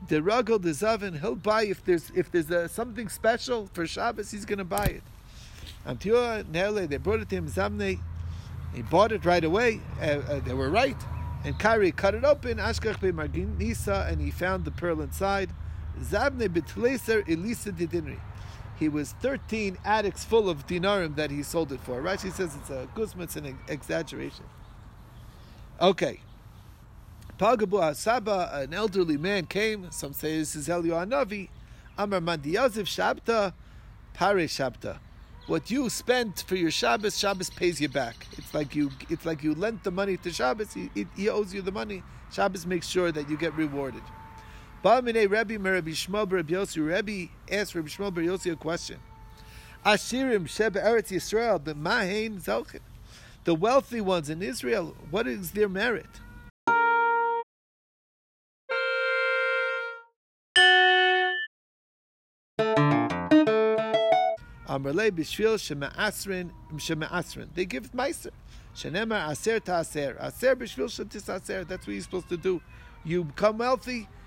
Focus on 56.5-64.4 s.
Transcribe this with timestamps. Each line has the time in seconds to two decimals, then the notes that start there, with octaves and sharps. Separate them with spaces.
56.67 A#4
58.69 A#4 C5
60.56 F#4 A6 F#7 G7
62.59 A3
62.76 D3
62.91 A#2
63.10 F2
63.31 D#4
63.47 A3
63.78 A3
63.94 E5
64.12 F#5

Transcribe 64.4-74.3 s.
Amrle b'shvil shema'asrin shema'asrin. They give meiser. Shenemar aser ta'aser. Aser b'shvil shetisaser. That's what you're supposed to do you become wealthy